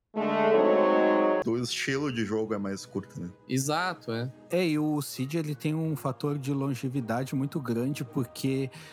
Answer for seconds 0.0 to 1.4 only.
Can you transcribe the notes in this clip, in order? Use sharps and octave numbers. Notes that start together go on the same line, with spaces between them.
D3 G#3 A3
F#3 G#3 C4 D#4 C#5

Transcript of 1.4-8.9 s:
do estilo de jogo é mais curta, né? Exato, é. É, e o Cid ele tem um fator de longevidade muito grande porque